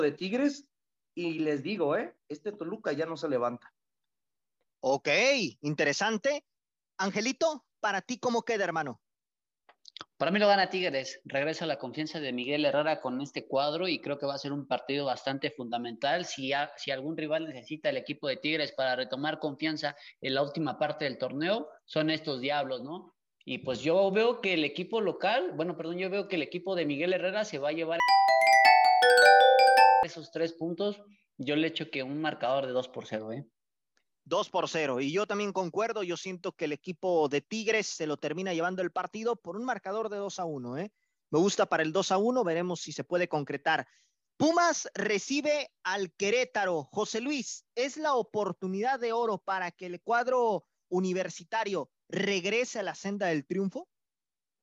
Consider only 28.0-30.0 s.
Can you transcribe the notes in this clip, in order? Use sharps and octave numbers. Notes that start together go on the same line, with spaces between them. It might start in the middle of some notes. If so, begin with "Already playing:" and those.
Already playing: B5 B6
G5
E5
C7
G5
B6
F#5 A5 A6
F#5
B4 A6
G6
F#6
D5 G5 G6
C5
G5
G6
G5 A5 A6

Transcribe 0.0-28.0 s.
de Tigres, y les digo, ¿eh? Este Toluca ya no se levanta. Ok, interesante. Angelito, ¿para ti cómo queda, hermano? Para mí lo gana Tigres. Regresa la confianza de Miguel Herrera con este cuadro y creo que va a ser un partido bastante fundamental. Si, si algún rival necesita el equipo de Tigres para retomar confianza en la última parte del torneo, son estos diablos, ¿no? Y pues yo veo que el equipo local, bueno, perdón, yo veo que el equipo de Miguel Herrera se va a llevar